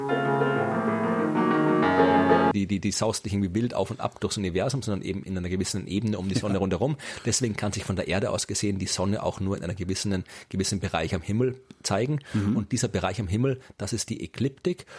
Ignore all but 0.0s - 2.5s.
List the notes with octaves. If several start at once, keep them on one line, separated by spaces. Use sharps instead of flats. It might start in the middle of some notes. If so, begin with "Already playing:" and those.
Already playing: C#3
A3 C4 F4
C#3
A3 C4 F4
A2
F3 A#3
A2
F3 A#3
D#3
F#3 A#3
D#3
F#3 A#3
F#2
F3 A3 C#4
F#2
F3 A3 C#4